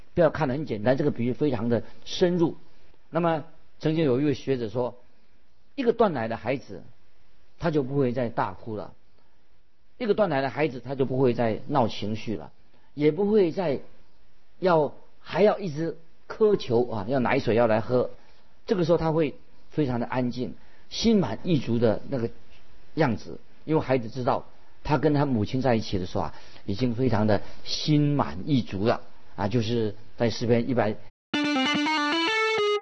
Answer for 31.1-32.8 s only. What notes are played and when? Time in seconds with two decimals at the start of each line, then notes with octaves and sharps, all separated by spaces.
31.34 D4
31.45 D4
31.55 C4
31.66 D4
31.76 D4
31.86 D#4
31.97 D4
32.12 E4
32.28 A4
32.58 G#4